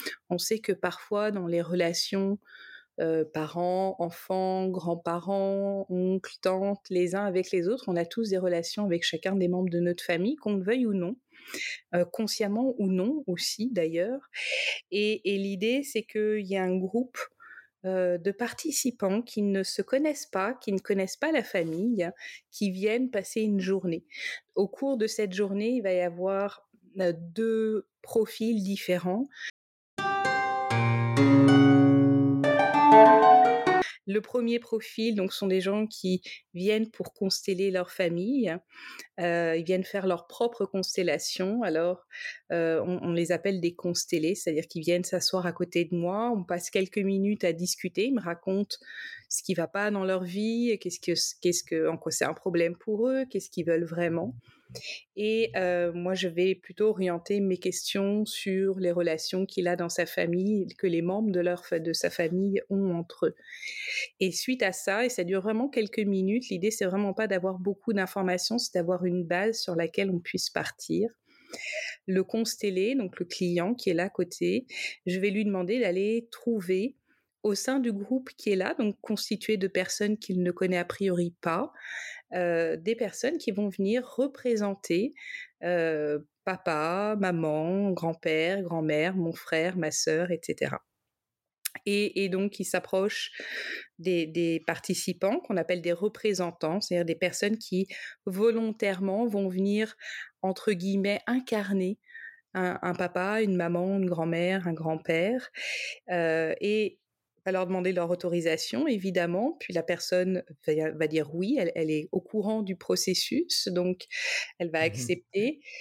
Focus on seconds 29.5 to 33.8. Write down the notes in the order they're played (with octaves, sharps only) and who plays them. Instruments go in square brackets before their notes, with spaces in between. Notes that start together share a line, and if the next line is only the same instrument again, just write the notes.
[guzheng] G4
C5
A#2
C#3
F#5
[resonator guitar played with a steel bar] D5
G5
D4
A3
C4
F#5
A#4
F#4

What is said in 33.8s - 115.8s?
Le premier profil, donc, sont des gens qui viennent pour consteller leur famille. Euh, ils viennent faire leur propre constellation. Alors, euh, on, les appelle des constellés, c'est-à-dire qu'ils viennent s'asseoir à côté de moi. On passe quelques minutes à discuter. Ils me racontent ce qui va pas dans leur vie, qu'est-ce que, qu'est-ce que, en quoi c'est un problème pour eux, qu'est-ce qu'ils veulent vraiment. Et euh, moi, je vais plutôt orienter mes questions sur les relations qu'il a dans sa famille, que les membres de, de sa famille ont entre eux. Et suite à ça, et ça dure vraiment quelques minutes, l'idée, c'est vraiment pas d'avoir beaucoup d'informations, c'est d'avoir une base sur laquelle on puisse partir. Le constellé, donc le client qui est là à côté, je vais lui demander d'aller trouver au sein du groupe qui est là, donc constitué de personnes qu'il ne connaît a priori pas, euh, des personnes qui vont venir représenter euh, papa, maman, grand-père, grand-mère, mon frère, ma sœur, etc. Et, et, donc, il s'approche des, des, participants qu'on appelle des représentants, c'est-à-dire des personnes qui volontairement vont venir, entre guillemets, incarner un, un papa, une maman, une grand-mère, un grand-père. Euh, et va leur demander leur autorisation, évidemment, puis la personne va, dire oui, elle, est au courant du processus, donc elle va mmh accepter